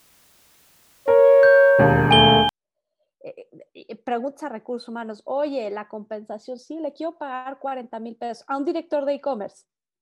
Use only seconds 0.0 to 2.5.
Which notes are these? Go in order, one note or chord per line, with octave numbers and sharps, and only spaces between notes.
A#4 C#5
G6
E1 D#2
A3 G#5 G7